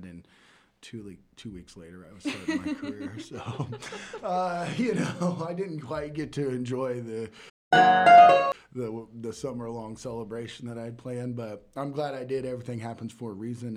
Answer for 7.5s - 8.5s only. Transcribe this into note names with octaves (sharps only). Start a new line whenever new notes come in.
G#2 F#3 A#3 F#5
F5
D#5
C#5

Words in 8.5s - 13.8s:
the, the summer long celebration that I'd planned, but I'm glad I did. Everything happens for a reason.